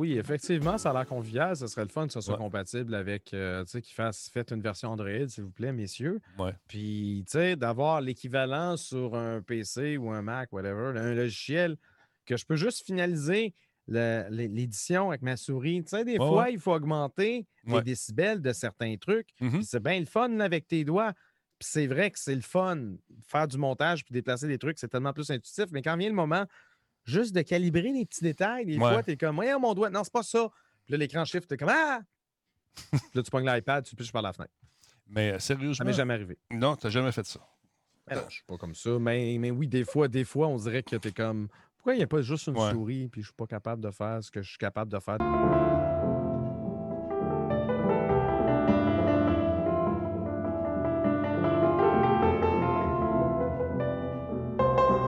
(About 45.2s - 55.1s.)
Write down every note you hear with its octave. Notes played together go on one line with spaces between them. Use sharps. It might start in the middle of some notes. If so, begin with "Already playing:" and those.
Already playing: D2 F4
E4
D3 F3 A3
E4
F2
C3 F3 A3
A2
E3 G3
E2 E4
G4
D3 F3 A3
A4
A2 D5
B4
E3 G3
A4
C2 G4
E4
B2 A3
D4
G2 D4
E4
F3 A3
D4
F2 E4
E3 G3
F4
G2 E4
E4
F3 A3
D4
E2 E4
D4
B2 G3
E4
G2 D4
D4
D3 F3
E4
E2 F4
G4
A4
B2 A3
G4
F2 A4
A4
C3 F3 A3
F4
E4
D2 F4
E4
C3 E3
B4
F2 B4
B4
C3 G3
D5
E2
B2 A3
C2 C5
C5
B2 G3